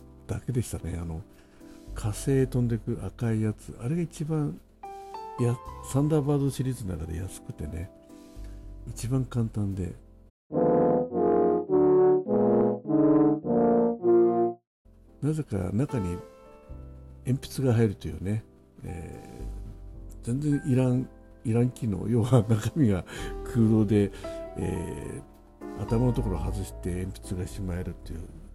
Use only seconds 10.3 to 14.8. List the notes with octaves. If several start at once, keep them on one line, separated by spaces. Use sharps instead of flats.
D#2 D3 F3 G#3 B3
F#2 F3 A#3 D#4 G#4
D3 F#3 D4 F#4
A#2 G#3 B3
D3 G#3 D#4
D2 D3 F3 A#3 D4
A#2 F3 A#3 F4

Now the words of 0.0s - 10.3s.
だけでしたね。あの火星飛んでく赤いやつ。あれが一番やサンダーバードシリーズの中で安くてね。一番簡単で。